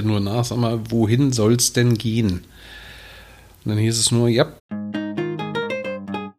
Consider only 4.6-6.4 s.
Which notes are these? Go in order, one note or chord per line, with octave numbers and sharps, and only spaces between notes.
G#2
G#2 D#4
D#3 F4
G#2 G#4
A#4
G#2
C5
G2 C5
G2
G#4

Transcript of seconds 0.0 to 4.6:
nur nach, sag mal, wohin soll es denn gehen? Und dann hieß es nur, ja,